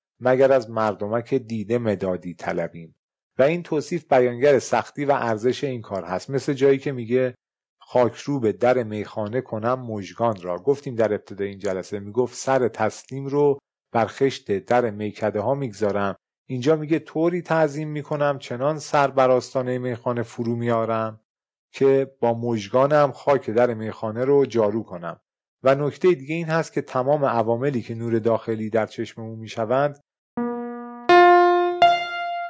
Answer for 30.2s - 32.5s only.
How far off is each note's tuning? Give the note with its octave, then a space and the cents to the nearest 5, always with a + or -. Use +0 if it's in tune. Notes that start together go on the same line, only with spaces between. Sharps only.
A#3 +45
F4 +15
F5 -10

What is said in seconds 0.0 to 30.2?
مگر از مردمک دیده مدادی طلبیم. و این توصیف بیانگر سختی و ارزش این کار هست. مثل جایی که میگه خاکرو به در میخانه کنم مژگان را. گفتیم در ابتدای این جلسه می‌گفت سر تسلیم رو بر خشت در میکده ها می‌گذارم. اینجا میگه طوری تعظیم می‌کنم چنان سر بر آستانه میخانه فرو میارم که با مژگانم خاک در میخانه رو جارو کنم. و نکته دیگه این هست که تمام عواملی که نور داخلی در چشم او می‌شوند